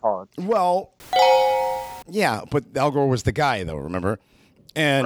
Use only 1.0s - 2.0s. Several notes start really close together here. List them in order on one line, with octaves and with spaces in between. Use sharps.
F#5 C5 G#5 A#5